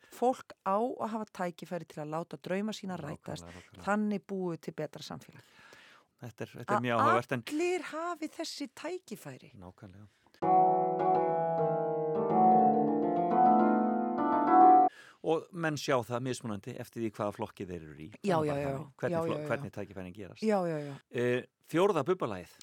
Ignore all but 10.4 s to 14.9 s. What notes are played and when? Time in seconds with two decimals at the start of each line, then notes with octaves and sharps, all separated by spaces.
10.42 E3 F#3
10.99 E3 F#3
11.15 E3
11.58 D#3
12.15 G3 A3
12.30 E3 F#3
12.44 F3
12.51 D#3
12.58 D3
12.73 D#3
12.87 E3
13.02 F3
13.16 F3
13.30 A3 B3
13.45 D4 E4
13.59 D#4 F4
14.18 D4 E4
14.32 D#4 F4
14.47 E4 F#4
14.60 F4 G4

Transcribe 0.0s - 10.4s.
fólk á að hafa tækifæri til að láta drauma sína rætast, Nákvæmlega, nákvæmlega. þannig búið til betra samfélag. Þetta er, þetta er mjög áhugavert en allir hafi þessi tækifæri. nákvæmlega.